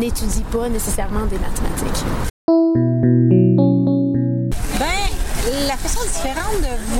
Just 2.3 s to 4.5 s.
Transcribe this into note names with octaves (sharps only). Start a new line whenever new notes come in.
E4
B2
B2
F#3
C#4
C#4
B2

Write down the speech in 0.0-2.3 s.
n'étudient pas nécessairement des mathématiques.